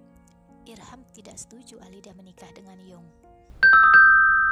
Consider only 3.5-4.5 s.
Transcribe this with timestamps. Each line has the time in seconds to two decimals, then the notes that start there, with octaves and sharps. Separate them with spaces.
3.63 G6
3.73 E6
3.83 D#6
3.94 G6